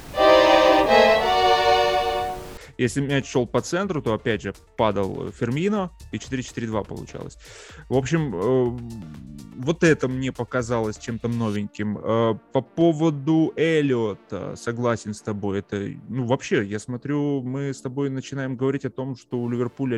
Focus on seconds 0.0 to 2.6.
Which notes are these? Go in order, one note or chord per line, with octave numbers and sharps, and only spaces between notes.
D#4 E4 G4 C5 D5 D#5
A3 A#3 C5 D#5 E5 G#5
F#4 A#4 D5 F#5